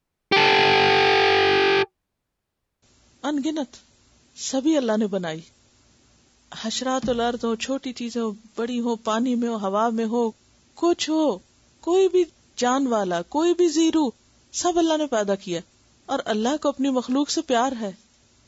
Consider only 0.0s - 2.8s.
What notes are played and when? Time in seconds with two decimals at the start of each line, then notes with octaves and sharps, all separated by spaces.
0.32 G4 A4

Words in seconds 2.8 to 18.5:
انگنت، سبھی اللہ نے بنائی۔ حشرات الارض ہو چھوٹی چیزیں ہو بڑی ہو پانی میں ہو ہوا میں ہو کچھ ہو، کوئی بھی جان والا، کوئی بھی زیرو، سب اللہ نے پیدا کیا۔ اور اللہ کو اپنی مخلوق سے پیار ہے۔